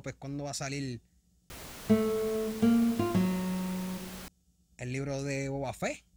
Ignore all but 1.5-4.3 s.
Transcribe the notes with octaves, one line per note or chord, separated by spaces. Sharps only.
A3
A#3
F4
F#3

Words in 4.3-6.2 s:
el libro de Boba Fett.